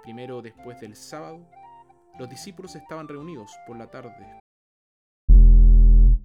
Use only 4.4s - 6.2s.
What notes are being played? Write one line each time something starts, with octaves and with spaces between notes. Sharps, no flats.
E1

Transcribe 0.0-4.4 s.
primero después del sábado, los discípulos estaban reunidos por la tarde